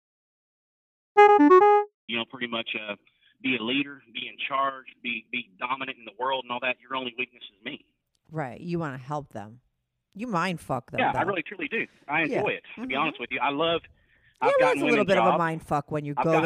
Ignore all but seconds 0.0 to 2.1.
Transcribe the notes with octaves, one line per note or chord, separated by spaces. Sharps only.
G#4
G#4
D4
F#4
G#4